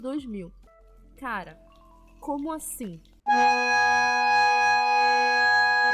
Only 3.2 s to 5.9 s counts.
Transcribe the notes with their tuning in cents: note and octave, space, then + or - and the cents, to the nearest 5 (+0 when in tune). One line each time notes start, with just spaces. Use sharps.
B3 +0 G#5 +0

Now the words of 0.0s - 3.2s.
2000. Cara, como assim?